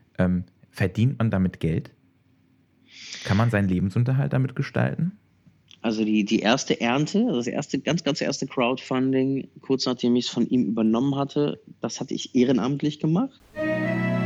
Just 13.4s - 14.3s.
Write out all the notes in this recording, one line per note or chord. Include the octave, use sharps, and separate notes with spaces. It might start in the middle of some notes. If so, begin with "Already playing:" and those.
B2 F#3 A3 D#4 D#5
E4 E5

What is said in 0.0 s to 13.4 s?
Ähm, verdient man damit Geld? Kann man seinen Lebensunterhalt damit gestalten? Also die, die erste Ernte, also das erste, ganz, ganz erste Crowdfunding, kurz nachdem ich es von ihm übernommen hatte, das hatte ich ehrenamtlich gemacht.